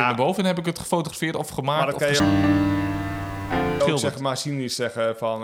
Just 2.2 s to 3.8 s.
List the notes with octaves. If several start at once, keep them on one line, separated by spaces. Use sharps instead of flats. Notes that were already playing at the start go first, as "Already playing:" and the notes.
Already playing: G2 D#3 D4
D4
F2 D3 F3